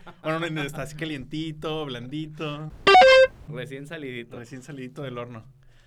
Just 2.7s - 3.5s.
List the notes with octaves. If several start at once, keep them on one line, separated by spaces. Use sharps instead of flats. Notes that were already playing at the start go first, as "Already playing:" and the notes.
G4
F#5
C5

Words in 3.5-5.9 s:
Recién salidito. Recién salidito del horno.